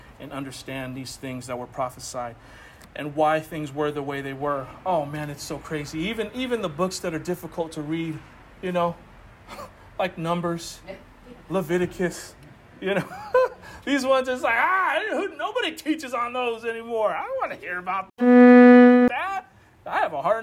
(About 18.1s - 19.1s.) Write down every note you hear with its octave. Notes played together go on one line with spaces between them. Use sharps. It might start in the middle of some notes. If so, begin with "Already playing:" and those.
B3